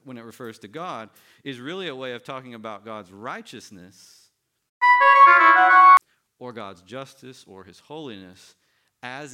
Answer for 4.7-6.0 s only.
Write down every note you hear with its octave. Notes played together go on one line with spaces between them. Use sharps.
B5
C#5
C#6
F4
E4
F#5
C#6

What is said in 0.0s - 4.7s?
when it refers to God, is really a way of talking about God's righteousness